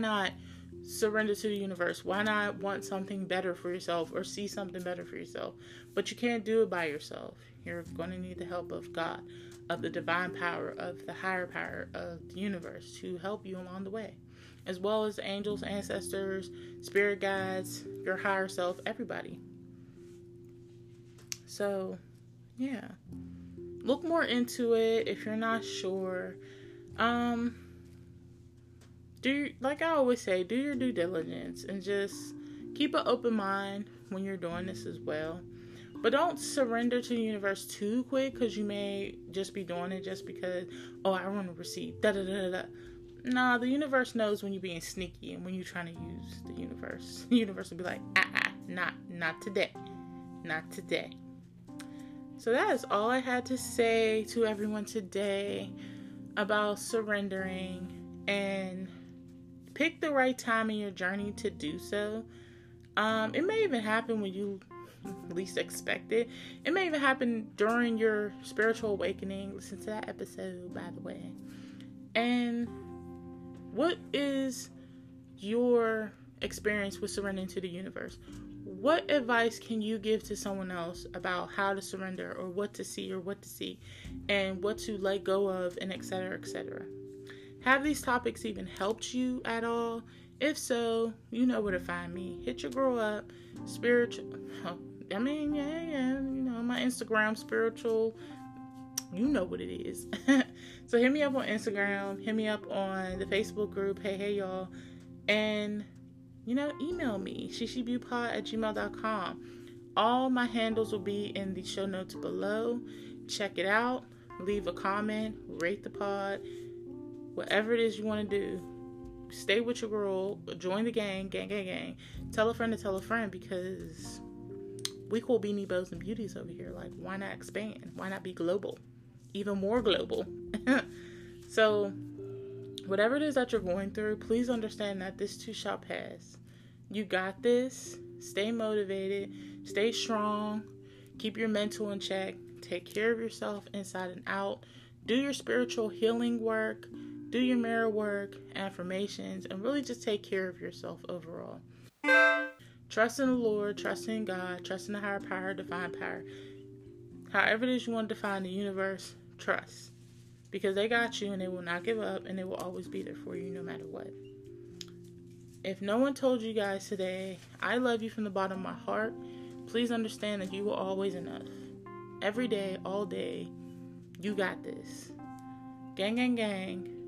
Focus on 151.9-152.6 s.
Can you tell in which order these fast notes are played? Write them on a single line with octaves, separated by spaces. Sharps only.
D4 C5 E5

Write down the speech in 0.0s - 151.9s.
not surrender to the universe? Why not want something better for yourself or see something better for yourself? But you can't do it by yourself. You're going to need the help of God, of the divine power, of the higher power of the universe to help you along the way, as well as angels, ancestors, spirit guides, your higher self, everybody. So, yeah. Look more into it if you're not sure. Um do like I always say, do your due diligence and just keep an open mind when you're doing this as well. But don't surrender to the universe too quick because you may just be doing it just because, oh, I want to receive. Da da da da. Nah, the universe knows when you're being sneaky and when you're trying to use the universe. The universe will be like, ah, ah, not, not today, not today. So that is all I had to say to everyone today about surrendering and pick the right time in your journey to do so. Um, it may even happen when you least expect it. It may even happen during your spiritual awakening. Listen to that episode, by the way. And what is your experience with surrendering to the universe? What advice can you give to someone else about how to surrender or what to see or what to see and what to let go of and etc etc have these topics even helped you at all? If so, you know where to find me. Hit your girl up. Spiritual. I mean, yeah, yeah. You know, my Instagram, spiritual. You know what it is. so hit me up on Instagram. Hit me up on the Facebook group. Hey, hey, y'all. And, you know, email me. sheshebeaupod at gmail.com. All my handles will be in the show notes below. Check it out. Leave a comment. Rate the pod whatever it is you want to do, stay with your girl, join the gang, gang, gang, gang. Tell a friend to tell a friend because we cool beanie bows and beauties over here. Like, why not expand? Why not be global? Even more global. so, whatever it is that you're going through, please understand that this too shall pass. You got this. Stay motivated. Stay strong. Keep your mental in check. Take care of yourself inside and out. Do your spiritual healing work do your mirror work, affirmations, and really just take care of yourself overall.